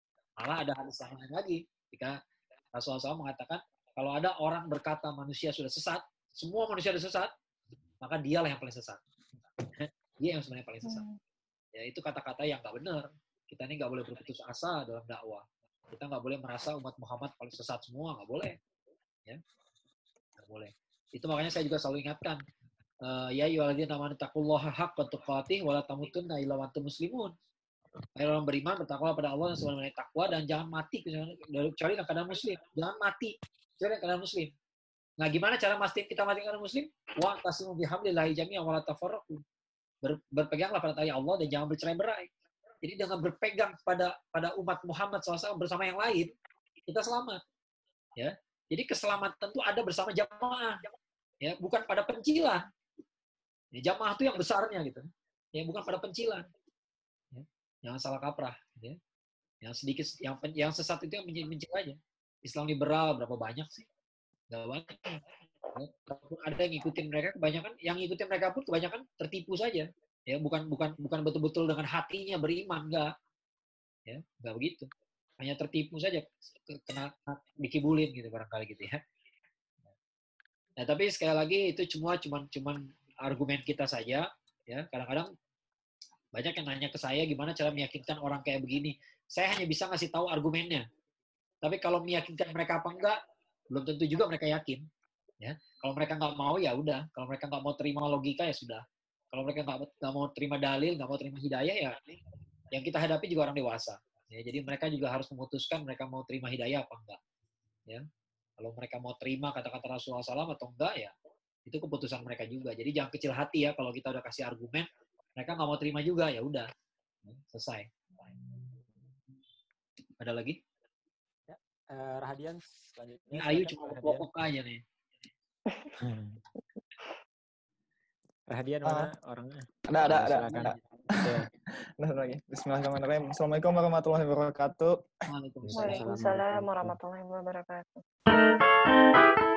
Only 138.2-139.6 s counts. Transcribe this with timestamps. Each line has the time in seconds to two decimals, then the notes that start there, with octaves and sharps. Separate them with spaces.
138.27 A3 D#4 A#4
138.60 A4 C#5 F5
138.85 C4 D#4 A4
139.14 E4 G4 G#4 B4 E5
139.37 E4 A4